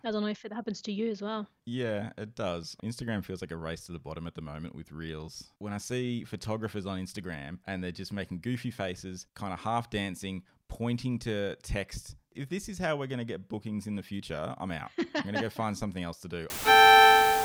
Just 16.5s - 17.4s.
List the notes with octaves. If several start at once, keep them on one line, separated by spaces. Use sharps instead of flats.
A4 G5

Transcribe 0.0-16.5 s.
I don't know if it happens to you as well. Yeah, it does. Instagram feels like a race to the bottom at the moment with reels. When I see photographers on Instagram and they're just making goofy faces, kind of half dancing, pointing to text. If this is how we're going to get bookings in the future, I'm out. I'm going to go find something else to do.